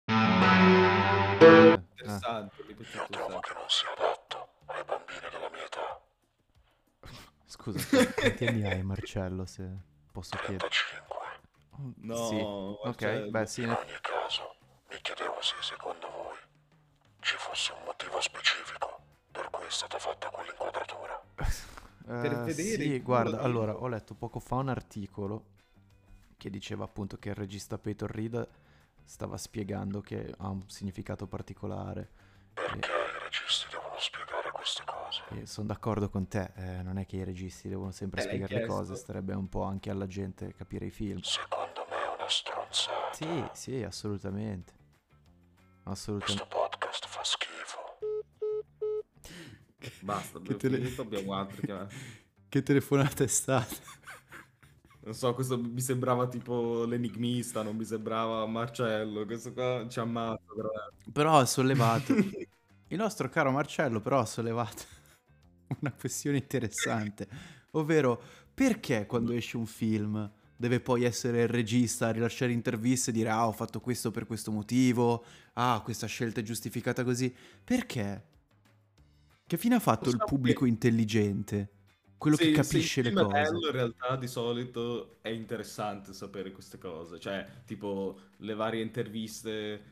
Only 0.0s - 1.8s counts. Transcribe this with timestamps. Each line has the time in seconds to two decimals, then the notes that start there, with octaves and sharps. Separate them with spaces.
0.09 A2
0.25 F#2
0.42 G2 F#3
1.40 A2 E3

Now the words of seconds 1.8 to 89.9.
Eh, interessante è Io trovo che non sia adatto ai bambini della mia età. scusa, quanti anni hai Marcello, se posso chiedere? 35. Oh, No, sì. Ok, beh sì, In ogni caso, mi chiedevo se secondo voi ci fosse un motivo specifico per cui è stata fatta quell'inquadratura. Per Eh, vedere sì, il guarda, allora, ho letto poco fa un articolo che diceva appunto che il regista Peyton Reed stava spiegando che ha un significato particolare. Perché i registi devono spiegare queste cose? E sono d'accordo con te, eh, non è che i registi devono sempre l'hai spiegare le cose, starebbe un po' anche alla gente capire i film. Secondo me è una stronzata. Sì, sì, assolutamente. Assolutamente. Questo podcast fa schifo. Basta, Che abbiamo tele- finito, abbiamo altro che... Che telefonata è stata? Non so, questo mi sembrava tipo l'enigmista, non mi sembrava Marcello, questo qua ci ammazza veramente. Però ha sollevato. Il nostro caro Marcello però ha sollevato una questione interessante, ovvero perché quando esce un film deve poi essere il regista a rilasciare interviste e dire ah ho fatto questo per questo motivo, ah questa scelta è giustificata così, perché? Che fine ha fatto il pubblico intelligente? Quello che Se- capisce se le è cose. bello, in realtà di solito è interessante sapere queste cose, cioè tipo le varie interviste,